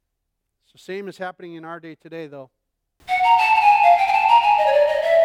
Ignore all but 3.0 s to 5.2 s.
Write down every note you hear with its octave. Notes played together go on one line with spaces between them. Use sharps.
F#5
A#5
A5
A5
G#5
F5
G5
G#5
A5
A#5
G#5
D#5
C#5
D5
D#5
E5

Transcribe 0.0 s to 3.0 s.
It's the same as happening in our day today, though.